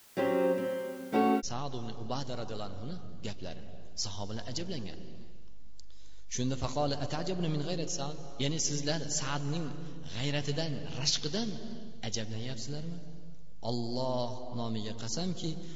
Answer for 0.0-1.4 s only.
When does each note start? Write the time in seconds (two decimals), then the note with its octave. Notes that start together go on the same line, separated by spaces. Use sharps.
0.17 F#3 C4 C#4 G4 C5
0.58 C4
1.12 A3 C#4 F#4 A4 C5 C#5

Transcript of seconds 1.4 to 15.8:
Sad ibn ubada roziyallohu anhuni gaplari. Sahobalar ajablangan. Shunda faqola atajabuna min g'ayrat sad ya'ni sizlar sadning g'ayratidan rashqidan ajablanyapsizlarmi olloh nomiga qasamki